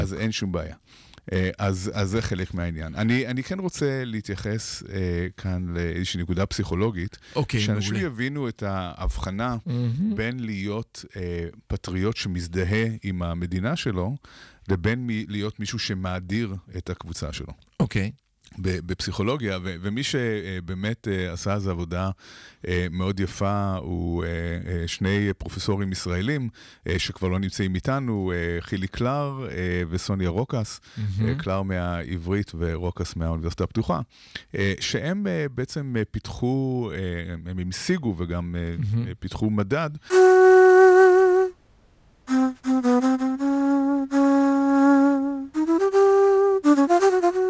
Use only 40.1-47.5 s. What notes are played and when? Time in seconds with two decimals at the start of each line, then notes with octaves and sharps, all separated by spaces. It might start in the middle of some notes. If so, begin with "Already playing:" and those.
40.11 F#4
42.29 C4
42.65 C4
42.83 B3
43.01 C4
43.19 C4
43.38 C#4
44.11 C#4
45.55 D#4
45.67 E4
45.79 G4
45.92 G4
46.64 D4
46.76 C#4
46.89 F4
47.01 G4
47.11 F#4
47.22 F4
47.33 F#4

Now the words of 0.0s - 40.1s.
אז אין שום בעיה. אה, אז, אז זה חלק מהעניין. אני, אני כן רוצה להתייחס אה, כאן לאיזושהי נקודה פסיכולוגית, אוקיי, שאנשים מעולה. יבינו את ההבחנה בין להיות אה, פטריוט שמזדהה עם המדינה שלו, לבין מי, להיות מישהו שמאדיר את הקבוצה שלו. אוקיי. ב- בפסיכולוגיה, ו- ומי שבאמת אה, עשה איזו עבודה אה, מאוד יפה, הוא אה, שני פרופסורים ישראלים שכבר לא נמצאים איתנו, חילי קלר וסוניה רוקס, אה, קלר מהעברית ורוקס מהאוניברסיטה הפתוחה, שהם בעצם פיתחו, הם המשיגו וגם אה, פיתחו מדד